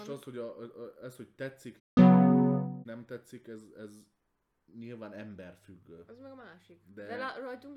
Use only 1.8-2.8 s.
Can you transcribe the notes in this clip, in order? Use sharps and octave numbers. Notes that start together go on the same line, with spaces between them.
C#3 F#3 B3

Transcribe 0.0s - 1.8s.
most az, hogy a, a, ez, hogy tetszik,